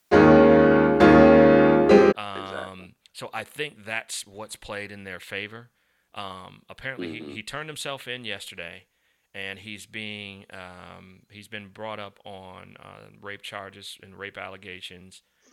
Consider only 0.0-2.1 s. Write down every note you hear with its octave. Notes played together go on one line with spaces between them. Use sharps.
D#2 D#3 G#3 C#4 F4
D#2 D#3 G#3 C#4 F4
F3 G#3 C4 G4